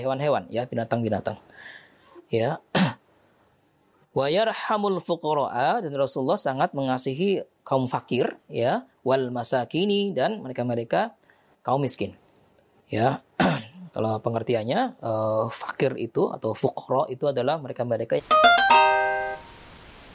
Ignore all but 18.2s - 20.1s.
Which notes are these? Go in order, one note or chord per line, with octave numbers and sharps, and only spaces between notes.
D#5
F5
G5
G4 C5 D#5 A#5